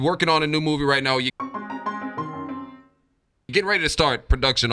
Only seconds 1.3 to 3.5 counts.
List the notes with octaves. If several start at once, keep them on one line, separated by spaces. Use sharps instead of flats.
C4 C#6
G#3 C6
C4 A#5
G#3 C6
C4
D#3 C6
F#2
C4